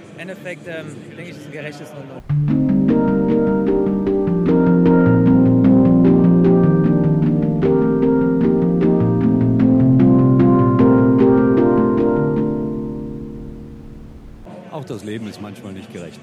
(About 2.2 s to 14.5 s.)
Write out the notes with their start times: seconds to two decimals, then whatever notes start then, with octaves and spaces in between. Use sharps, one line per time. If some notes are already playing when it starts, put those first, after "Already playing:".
2.30 D3
2.48 A3 C4 D#4
2.69 G3
2.88 A#3 D#4 A#4
3.08 G3
3.28 A#3 D#4 A#4
3.47 G3
3.67 D4 G4
3.87 G3
4.07 D4 G4
4.27 F3
4.46 C4 D#4 A#4
4.67 F3
4.86 C4 D#4 A#4
5.06 A#2
5.26 G3 C4
5.46 A#2
5.64 G3 C4
5.85 F3
6.05 A#3 D#4 G4
6.24 F3
6.44 A#3 D#4 G4
6.64 D#3
6.84 A#3 D4
7.04 D#3
7.22 A#3 D4
7.43 A3
7.62 C4 G4 A#4
7.82 A3
8.02 C4 G4 A#4
8.21 F3
8.41 A#3 D#4 G4
8.62 F3
8.81 A#3 D#4 G4
9.00 A#2
9.21 A3 C4
9.41 A#2
9.60 A3 C4
9.80 C3
10.00 G3 C4 F4
10.19 C3
10.40 G3 C4 F4
10.59 A#2
10.79 A3 C4 G4 A#4
10.98 A#2
11.19 A3 C4 G4 A#4
11.38 A3
11.57 D4 F4 A#4
11.78 A3
11.97 D4 F4 A#4
12.16 D3
12.36 A3 D4